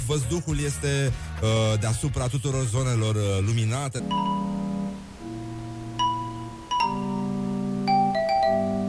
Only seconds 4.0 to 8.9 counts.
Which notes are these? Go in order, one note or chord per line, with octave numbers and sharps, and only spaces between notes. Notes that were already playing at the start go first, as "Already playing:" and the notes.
Already playing: E3 G3 A#3 C#4 G#4
B5
A#5
B5
A#2 A#3 E4
B5
B5
C#3 G3 B3 G4 A#5
G5
E5
G5
G#2 G3 B3 G4 E5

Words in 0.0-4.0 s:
văzduhul este uh, deasupra tuturor zonelor uh, luminate,